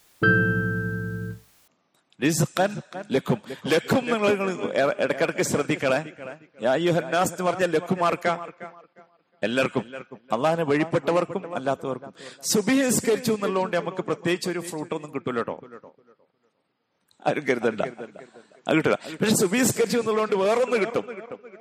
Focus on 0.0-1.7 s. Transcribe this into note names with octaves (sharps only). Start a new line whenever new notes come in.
B1 A2 F3 A4 E6 G6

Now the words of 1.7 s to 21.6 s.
റിസ്ഖൻ ലക്കും. ലക്കും നിങ്ങൾ ഇടക്കിടക്ക് ശ്രദ്ധിക്കണേ. യാ അയ്യുഹന്നാസ് എന്ന് പറഞ്ഞ ലക്കുമാർക്ക. എല്ലാവർക്കും. അള്ളാഹിനെ വഴിപ്പെട്ടവർക്കും അല്ലാത്തവർക്കും. സുബിഹസ്കരിച്ചു എന്നുള്ളതുകൊണ്ട് നമുക്ക് പ്രത്യേകിച്ച് ഒരു ഫ്രൂട്ട് ഒന്നും കിട്ടൂല കേട്ടോ ആരും കരുതണ്ട. അത് കിട്ടില്ല പക്ഷെ സുബീസ്കരിച്ചു എന്നുള്ളതുകൊണ്ട് വേറൊന്ന് കിട്ടും.